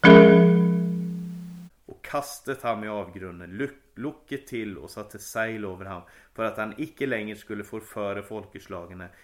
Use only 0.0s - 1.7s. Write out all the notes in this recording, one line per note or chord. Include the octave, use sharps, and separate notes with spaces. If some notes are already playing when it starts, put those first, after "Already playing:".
F3 G#3 C#4 G#4 A#4 E5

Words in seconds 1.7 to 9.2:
Och kastet ham i avgrunden, locket till och satte seil över ham för att han icke längre skulle få före folkeslagene,